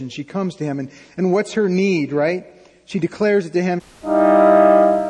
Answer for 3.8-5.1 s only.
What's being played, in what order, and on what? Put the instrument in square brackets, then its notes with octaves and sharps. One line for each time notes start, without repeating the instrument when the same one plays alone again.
[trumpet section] G3 D#4 E4 D#5 F5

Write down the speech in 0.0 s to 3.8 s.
And she comes to him, and, and what's her need, right? She declares it to him.